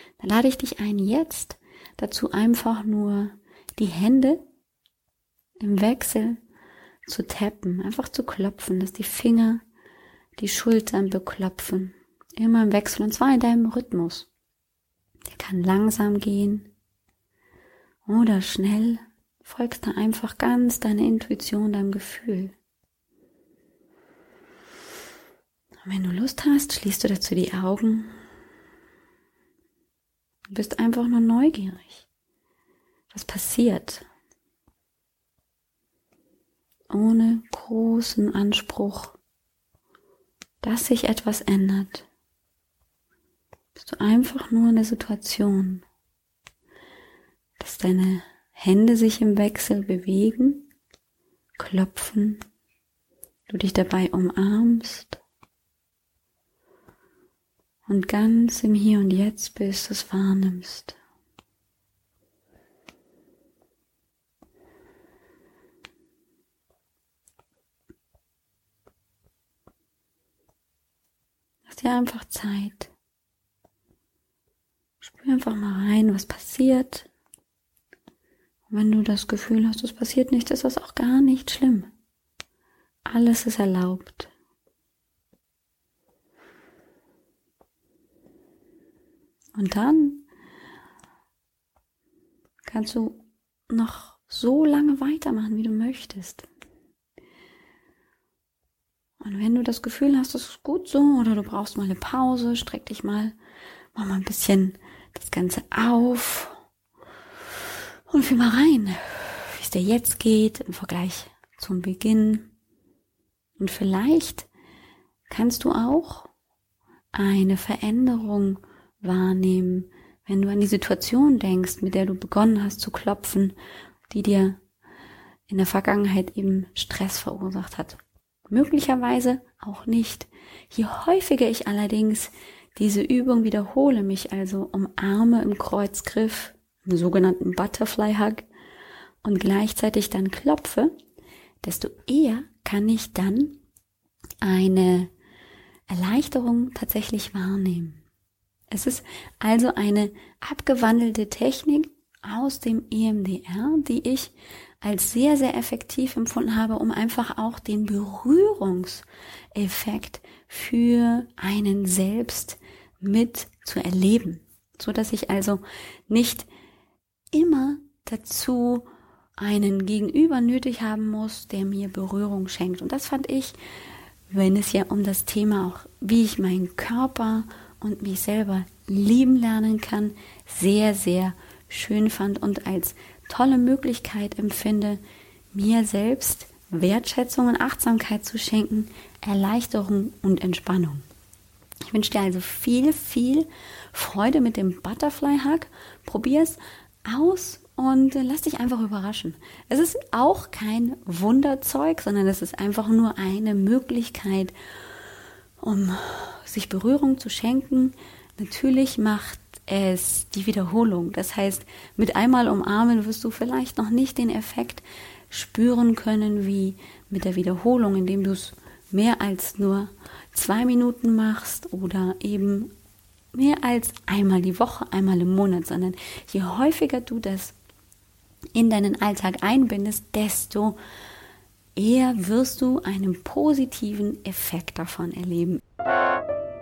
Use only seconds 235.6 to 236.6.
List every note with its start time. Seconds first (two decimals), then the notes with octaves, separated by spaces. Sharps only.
235.79 F5
235.86 C4 F4 A4 C#5 E5 F#5
236.00 D#5
236.15 D#5
236.29 D5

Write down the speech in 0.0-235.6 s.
dann lade ich dich ein, jetzt dazu einfach nur die Hände im Wechsel zu tappen, einfach zu klopfen, dass die Finger die Schultern beklopfen. Immer im Wechsel und zwar in deinem Rhythmus. Der kann langsam gehen Oder schnell folgst du einfach ganz deiner Intuition, deinem Gefühl. Und wenn du Lust hast, schließt du dazu die Augen. Du bist einfach nur neugierig. Was passiert? Ohne großen Anspruch, dass sich etwas ändert. Bist du einfach nur in der Situation, dass deine Hände sich im Wechsel bewegen, klopfen, du dich dabei umarmst und ganz im Hier und Jetzt bist, es wahrnimmst. Lass dir einfach Zeit. Spür einfach mal rein, was passiert. Und wenn du das Gefühl hast, es passiert nichts, ist das auch gar nicht schlimm. Alles ist erlaubt. Und dann kannst du noch so lange weitermachen, wie du möchtest. Wenn du das Gefühl hast, das ist gut so, oder du brauchst mal eine Pause, streck dich mal, mach mal ein bisschen das Ganze auf und fühl mal rein, wie es dir jetzt geht im Vergleich zum Beginn. Und vielleicht kannst du auch eine Veränderung wahrnehmen, wenn du an die Situation denkst, mit der du begonnen hast zu klopfen, die dir in der Vergangenheit eben Stress verursacht hat. Möglicherweise auch nicht. Je häufiger ich allerdings diese Übung wiederhole, mich also umarme im Kreuzgriff, im sogenannten Butterfly Hug und gleichzeitig dann klopfe, desto eher kann ich dann eine Erleichterung tatsächlich wahrnehmen. Es ist also eine abgewandelte Technik aus dem EMDR, die ich als sehr, sehr effektiv empfunden habe, um einfach auch den Berührungseffekt für einen selbst mit zu erleben, so dass ich also nicht immer dazu einen Gegenüber nötig haben muss, der mir Berührung schenkt. Und das fand ich, wenn es ja um das Thema auch, wie ich meinen Körper und mich selber lieben lernen kann, sehr, sehr schön fand und als tolle Möglichkeit empfinde, mir selbst Wertschätzung und Achtsamkeit zu schenken, Erleichterung und Entspannung. Ich wünsche dir also viel, viel Freude mit dem Butterfly Hug. Probier es aus und lass dich einfach überraschen. Es ist auch kein Wunderzeug, sondern es ist einfach nur eine Möglichkeit, um sich Berührung zu schenken. Natürlich macht es die Wiederholung. Das heißt, mit einmal umarmen wirst du vielleicht noch nicht den Effekt spüren können wie mit der Wiederholung, indem du es mehr als nur zwei Minuten machst oder eben mehr als einmal die Woche, einmal im Monat, sondern je häufiger du das in deinen Alltag einbindest, desto eher wirst du einen positiven Effekt davon erleben.